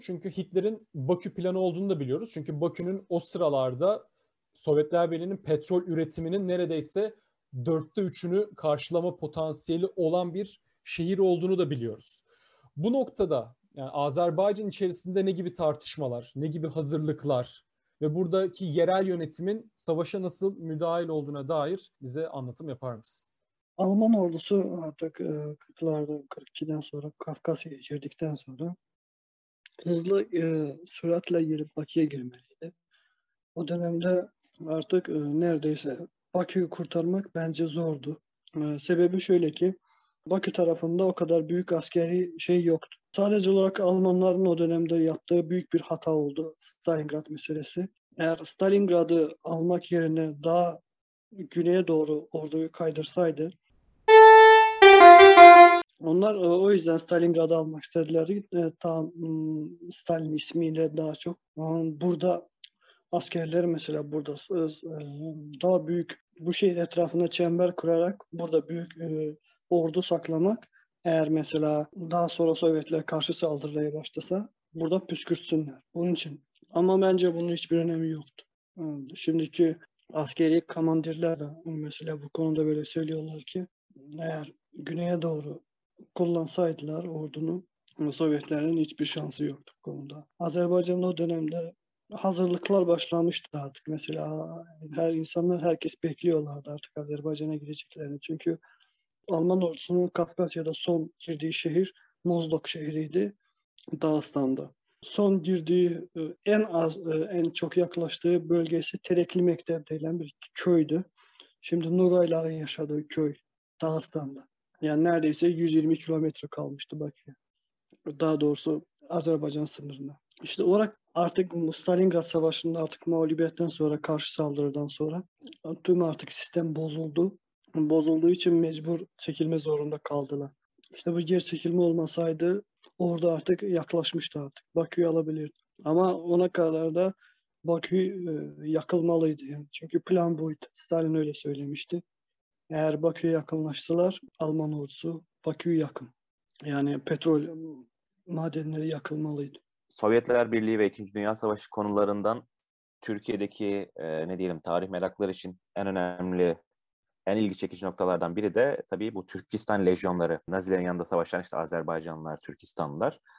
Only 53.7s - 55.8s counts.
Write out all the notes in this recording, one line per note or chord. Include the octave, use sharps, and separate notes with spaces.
A4
G4
G4
F4
G4
F4
F4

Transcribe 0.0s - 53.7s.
Çünkü Hitler'in Bakü planı olduğunu da biliyoruz. Çünkü Bakü'nün o sıralarda Sovyetler Birliği'nin petrol üretiminin neredeyse dörtte üçünü karşılama potansiyeli olan bir şehir olduğunu da biliyoruz. Bu noktada yani Azerbaycan içerisinde ne gibi tartışmalar, ne gibi hazırlıklar ve buradaki yerel yönetimin savaşa nasıl müdahil olduğuna dair bize anlatım yapar mısın? Alman ordusu artık 40'larda 42'den sonra Kafkasya'ya girdikten sonra hızlı e, süratle girip Bakü'ye girmeliydi. O dönemde artık e, neredeyse Bakü'yü kurtarmak bence zordu. E, sebebi şöyle ki Bakü tarafında o kadar büyük askeri şey yoktu. Sadece olarak Almanların o dönemde yaptığı büyük bir hata oldu Stalingrad meselesi. Eğer Stalingrad'ı almak yerine daha güneye doğru orduyu kaydırsaydı